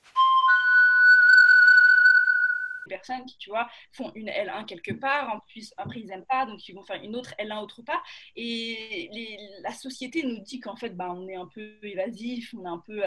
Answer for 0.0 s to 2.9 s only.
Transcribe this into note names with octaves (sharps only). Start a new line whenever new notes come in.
C6
F#6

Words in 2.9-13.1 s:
personnes qui, tu vois, font une L1 quelque part, en plus, après, ils n'aiment pas, donc ils vont faire une autre L1 autre part. Et les, la société nous dit qu'en fait, bah, on est un peu évasif, on est un peu...